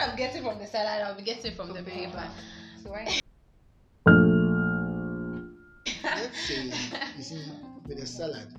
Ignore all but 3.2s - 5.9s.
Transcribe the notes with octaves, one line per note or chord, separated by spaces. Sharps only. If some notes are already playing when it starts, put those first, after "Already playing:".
A#1 A3 F6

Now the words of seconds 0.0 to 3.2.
I'm getting from the salad, I'll be getting from the paper. So why?